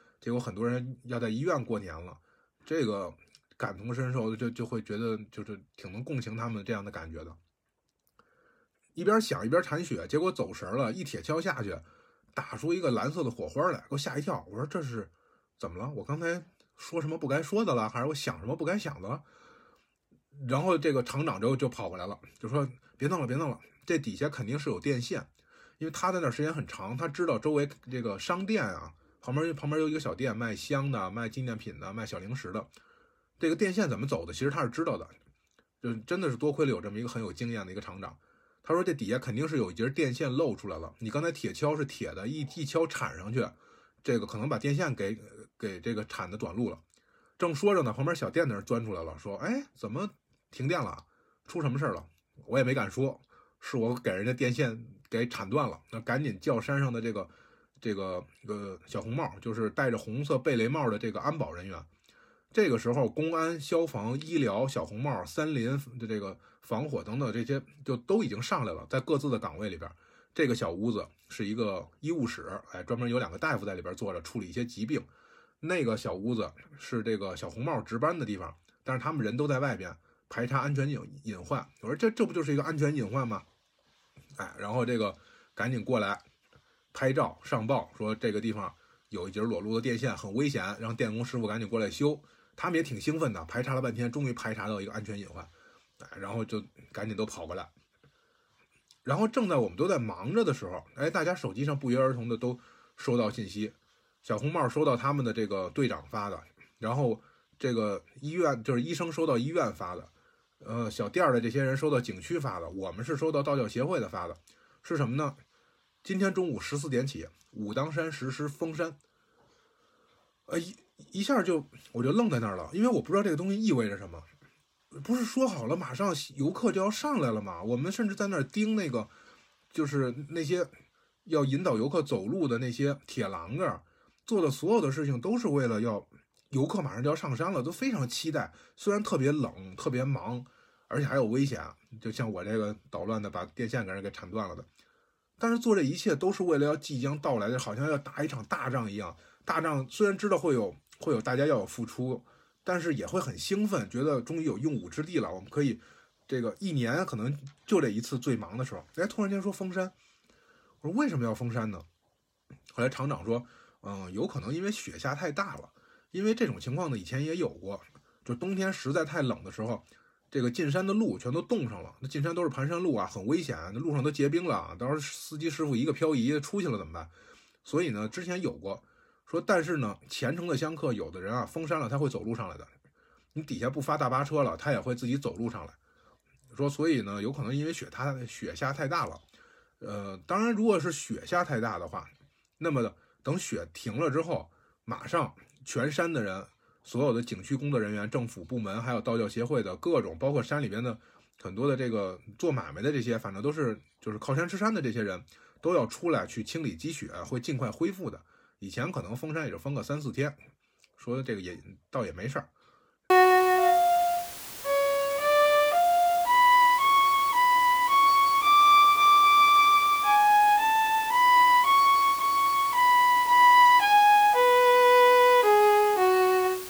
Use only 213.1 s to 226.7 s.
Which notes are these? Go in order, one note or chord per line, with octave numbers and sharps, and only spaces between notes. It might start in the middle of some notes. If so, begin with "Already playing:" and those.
Already playing: F#4
F5
C#5
D5
F5
B5
C#6
B5
C#6
D6
D6
G#5
A5
B5
C#6
C#6
B5
B5
G#5
B4
G#4
F#4